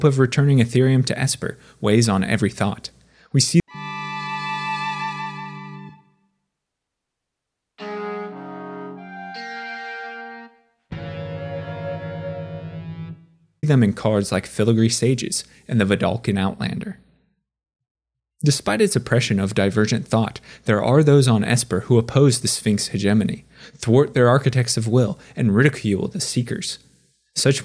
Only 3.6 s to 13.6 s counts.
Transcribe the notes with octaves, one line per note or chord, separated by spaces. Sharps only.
D3 G3 A5 B5 D6
F#2 G#3
C#3 D#4
F5 G5
A#3
G#1 F#2 C#3 E3 A#4 C#5 F5